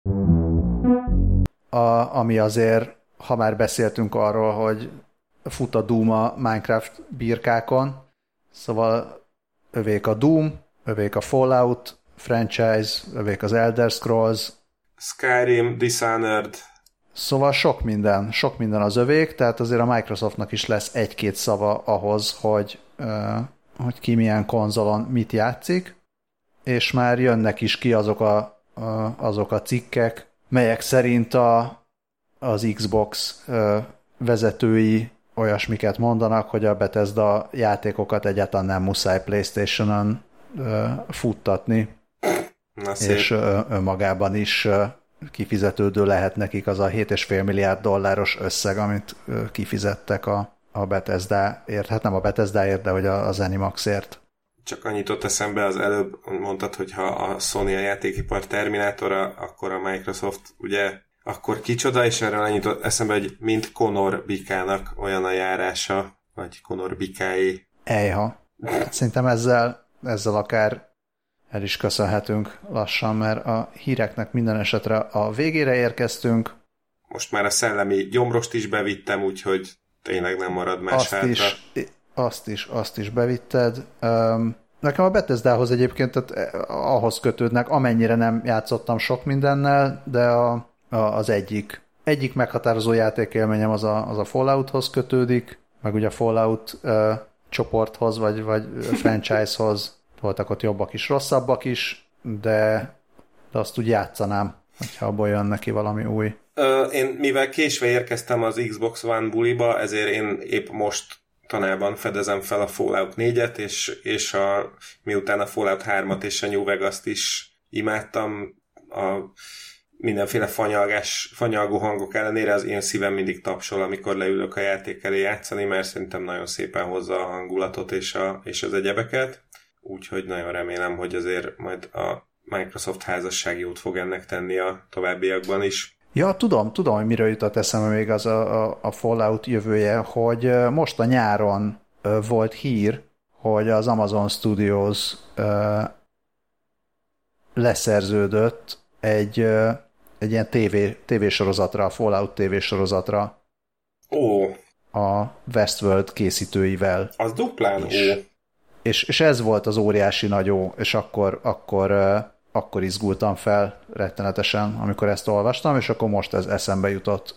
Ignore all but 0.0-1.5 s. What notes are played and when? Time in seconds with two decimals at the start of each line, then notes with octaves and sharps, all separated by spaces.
0.06 G2
0.23 E2
0.58 A#1
0.84 B3
1.07 F#1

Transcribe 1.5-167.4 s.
a, ami azért, ha már beszéltünk arról, hogy fut a Doom a Minecraft birkákon, szóval övék a Doom, övék a Fallout franchise, övék az Elder Scrolls, Skyrim, Dishonored, Szóval sok minden, sok minden az övék, tehát azért a Microsoftnak is lesz egy-két szava ahhoz, hogy, hogy ki milyen konzolon mit játszik, és már jönnek is ki azok a, azok a cikkek, melyek szerint a, az Xbox vezetői olyasmiket mondanak, hogy a Bethesda játékokat egyáltalán nem muszáj PlayStation-on futtatni, Na szép. és önmagában is kifizetődő lehet nekik az a 7,5 milliárd dolláros összeg, amit kifizettek a, a Bethesda-ért. Hát nem a Bethesda-ért, de hogy az Animaxért. Csak annyit ott eszembe az előbb, mondtad, hogy ha a Sony a játékipar terminátora, akkor a Microsoft ugye akkor kicsoda, és erről annyit eszembe, hogy mint Conor Bikának olyan a járása, vagy Conor Bikáé. Ejha. Szerintem ezzel, ezzel akár el is köszönhetünk lassan, mert a híreknek minden esetre a végére érkeztünk. Most már a szellemi gyomrost is bevittem, úgyhogy tényleg nem marad más Azt hátra. is, azt is, azt is bevitted. Um, nekem a Bethesdához egyébként tehát eh, ahhoz kötődnek, amennyire nem játszottam sok mindennel, de a, az egyik, egyik meghatározó játékélményem az a, az a Fallouthoz kötődik, meg ugye a Fallout uh, csoporthoz, vagy, vagy franchisehoz voltak ott jobbak is, rosszabbak is, de, de azt úgy játszanám, hogyha abból jön neki valami új. Ö, én mivel késve érkeztem az Xbox One buliba, ezért én épp most tanában fedezem fel a Fallout 4-et, és, és a, miután a Fallout 3-at és a New Vegas-t is imádtam, a mindenféle fanyalgás, fanyalgó hangok ellenére az én szívem mindig tapsol, amikor leülök a játék elé játszani, mert szerintem nagyon szépen hozza a hangulatot és, a, és az egyebeket. Úgyhogy nagyon remélem, hogy azért majd a Microsoft házassági út fog ennek tenni a továbbiakban is. Ja, tudom, tudom, hogy miről jutott eszembe még az a, a, a Fallout jövője, hogy most a nyáron volt hír, hogy az Amazon Studios leszerződött egy, egy ilyen TV, tévésorozatra, a Fallout tévésorozatra Ó, a Westworld készítőivel. az duplán Is. ó. És, és ez volt az óriási nagy ó, és akkor, akkor, akkor izgultam fel rettenetesen, amikor ezt olvastam, és akkor most ez eszembe jutott.